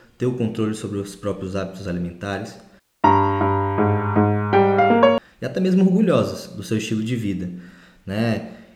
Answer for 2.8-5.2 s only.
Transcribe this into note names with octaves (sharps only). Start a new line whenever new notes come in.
G2 A#5
G2
G#2
G#2
G3 G5
F5
A#3
C#5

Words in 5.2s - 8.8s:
e até mesmo orgulhosas do seu estilo de vida, né?